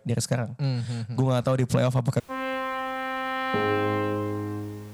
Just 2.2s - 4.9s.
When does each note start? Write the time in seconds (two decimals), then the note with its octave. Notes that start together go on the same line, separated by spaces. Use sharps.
2.32 C4
3.54 G#2